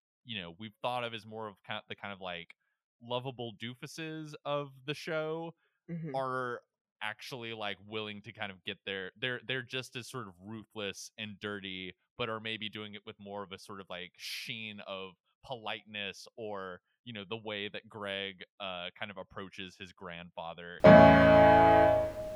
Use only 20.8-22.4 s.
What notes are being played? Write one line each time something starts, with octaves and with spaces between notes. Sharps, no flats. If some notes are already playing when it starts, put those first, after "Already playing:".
E2 A2 C#4 D#5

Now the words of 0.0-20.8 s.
you know we've thought of as more of kind the kind of like lovable doofuses of the show Mhm. are actually like willing to kind of get there they're they're just as sort of ruthless and dirty but are maybe doing it with more of a sort of like sheen of politeness or you know the way that greg uh kind of approaches his grandfather